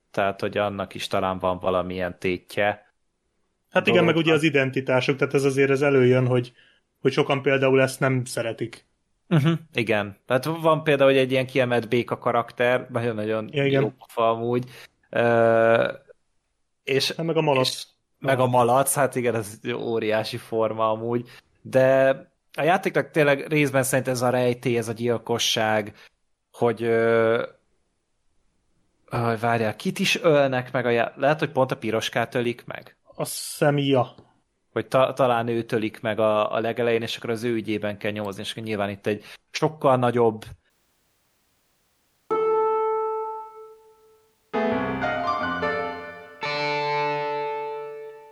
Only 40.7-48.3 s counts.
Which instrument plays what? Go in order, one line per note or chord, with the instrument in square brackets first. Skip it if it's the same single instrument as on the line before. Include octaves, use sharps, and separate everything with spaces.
[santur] A4
[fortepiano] A3 B3 G#4
C2
D#5 F5 F#5
C6 D6
F2 F#6
A4 D5 F5
[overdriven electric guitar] A4 D5